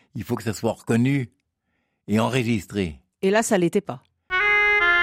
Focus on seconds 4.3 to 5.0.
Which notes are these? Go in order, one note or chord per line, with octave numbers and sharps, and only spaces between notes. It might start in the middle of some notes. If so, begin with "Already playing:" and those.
F#4
G#4
F4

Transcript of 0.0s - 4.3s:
il faut que ça soit reconnu et enregistré. Et là, ça l'était pas.